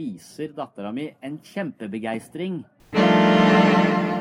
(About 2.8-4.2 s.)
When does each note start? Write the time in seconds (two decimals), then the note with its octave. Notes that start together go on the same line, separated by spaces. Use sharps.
2.93 D#3 F3 G3 A3 D4 F4